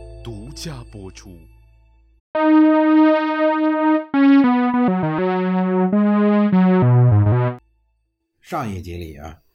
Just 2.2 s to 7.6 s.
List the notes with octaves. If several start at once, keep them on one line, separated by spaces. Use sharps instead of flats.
D#4
C#4
B3
B3
F#3
D#3
F#3
G#3
F#3
B2
G#2
G#2
B2